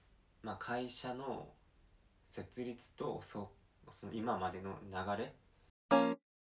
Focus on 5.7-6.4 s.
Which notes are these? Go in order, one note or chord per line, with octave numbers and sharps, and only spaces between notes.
F3 A#3 C#4